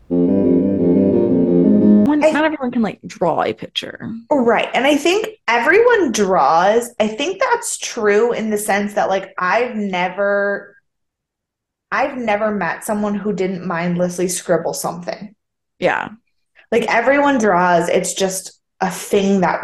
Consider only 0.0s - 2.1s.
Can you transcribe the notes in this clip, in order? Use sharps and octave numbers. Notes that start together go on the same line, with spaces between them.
F2
G2
F2
G2
F2
G2
A#2
F2
F2
G#2
G#2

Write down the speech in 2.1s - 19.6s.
one, I- not everyone can like draw a picture. Right. And I think everyone draws. I think that's true in the sense that like I've never I've never met someone who didn't mindlessly scribble something. Yeah, Like everyone draws, it's just a thing that